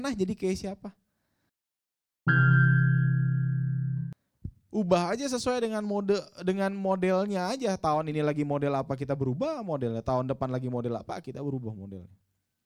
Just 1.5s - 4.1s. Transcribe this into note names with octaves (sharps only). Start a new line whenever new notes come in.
C3 E3 F6 G6 G#6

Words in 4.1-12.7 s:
Ubah aja sesuai dengan mode dengan modelnya aja. Tahun ini lagi model apa kita berubah modelnya. Tahun depan lagi model apa kita berubah modelnya.